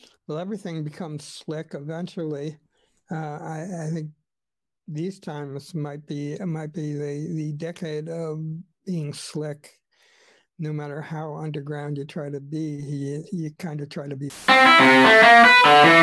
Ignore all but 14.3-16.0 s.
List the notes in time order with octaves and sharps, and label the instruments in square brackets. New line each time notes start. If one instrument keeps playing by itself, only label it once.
[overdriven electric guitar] C4
E4
C3
A3
A#3
B4
D3
E3